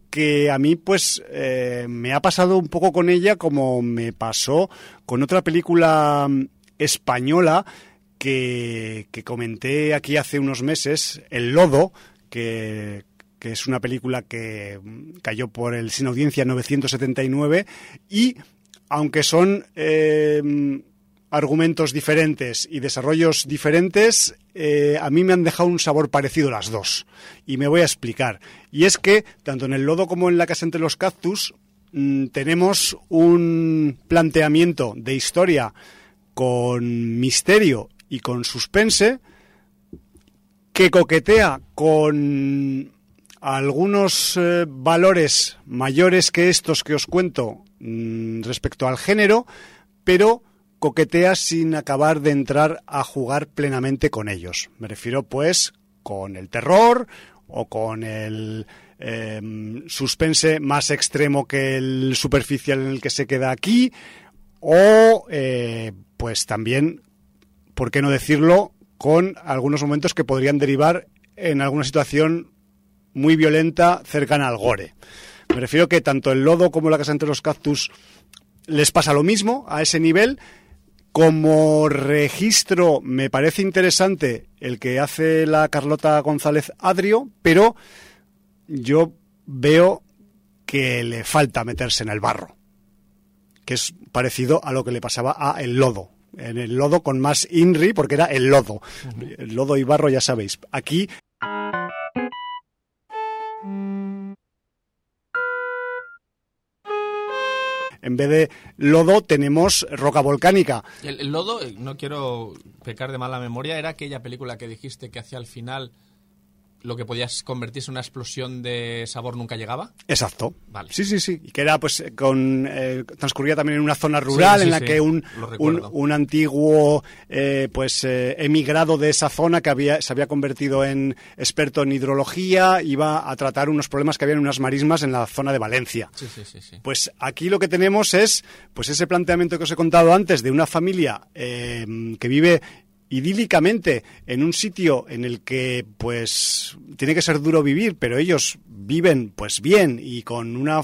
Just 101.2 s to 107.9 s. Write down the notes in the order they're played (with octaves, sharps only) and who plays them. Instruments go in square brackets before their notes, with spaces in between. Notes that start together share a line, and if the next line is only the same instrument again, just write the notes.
[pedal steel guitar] G#3 D#4 G#4 B5 F6
F3 D5 F#5 C6 F#6
D5 E5 F#5
B3 C4 G#4
B5
[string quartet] A4
G3
[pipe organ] B4 [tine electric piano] F6
[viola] G#4
C5